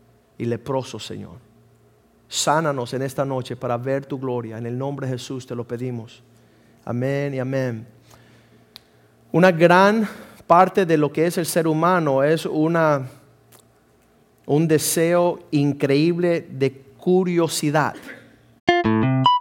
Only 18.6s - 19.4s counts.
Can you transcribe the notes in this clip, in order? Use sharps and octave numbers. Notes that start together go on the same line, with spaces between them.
F4
A2
C3
B5